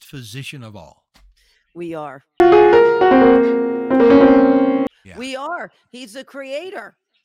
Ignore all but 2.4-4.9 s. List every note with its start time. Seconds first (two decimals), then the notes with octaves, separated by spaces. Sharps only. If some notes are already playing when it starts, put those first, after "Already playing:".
Already playing: F4 F#4
2.52 G#4
2.73 A#4
3.01 F#4
3.11 C4
3.21 A#3
3.90 C4
4.00 A#3
4.10 C#4
4.20 C4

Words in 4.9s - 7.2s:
Yeah. We are. He's the creator.